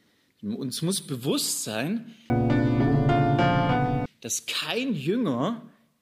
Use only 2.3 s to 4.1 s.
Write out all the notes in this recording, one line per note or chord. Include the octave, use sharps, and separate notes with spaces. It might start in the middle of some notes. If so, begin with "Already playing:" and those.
Already playing: A#2 C#3 B3
C3 D4
C#3 D4
D3
C#3
F4
F3
B3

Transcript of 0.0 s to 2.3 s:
Uns muss bewusst sein,